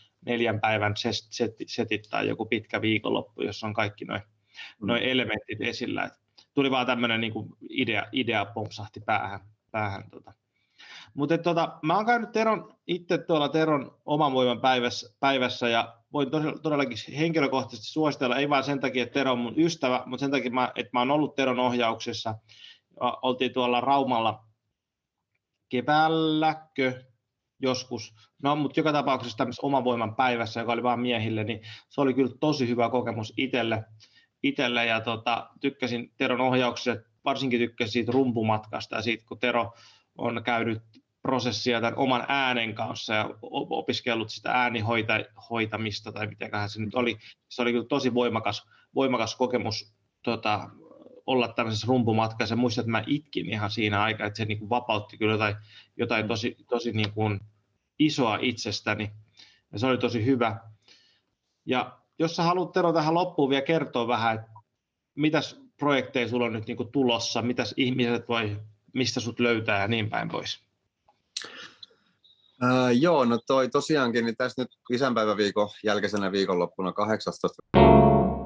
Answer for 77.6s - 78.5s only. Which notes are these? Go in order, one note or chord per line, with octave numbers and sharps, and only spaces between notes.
C#2 F#3 A3 A#3